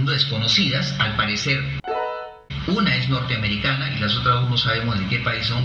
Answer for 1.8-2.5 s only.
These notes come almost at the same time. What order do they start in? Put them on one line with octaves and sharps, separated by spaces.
F#5 A4 D#5 B4 A#5